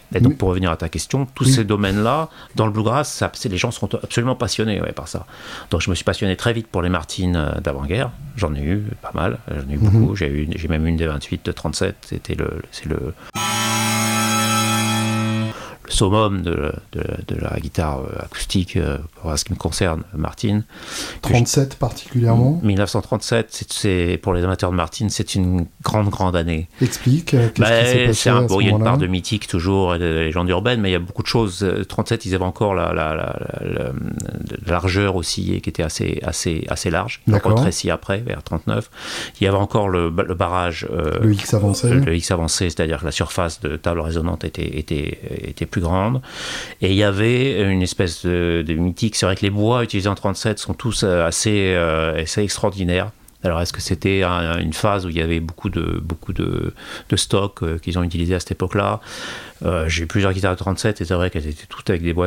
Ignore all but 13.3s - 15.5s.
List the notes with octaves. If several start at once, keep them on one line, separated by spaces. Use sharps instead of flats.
A2 G3 G#5 B5 E6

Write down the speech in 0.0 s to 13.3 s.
Et donc, pour revenir à ta question, tous ces domaines-là, dans le bluegrass, ça, les gens sont absolument passionnés par ça. Donc, je me suis passionné très vite pour les Martines euh, d'avant-guerre. J'en ai eu pas mal, j'en ai eu mhm. beaucoup. J'ai même une des 28 de 37. C'était le, c'est le,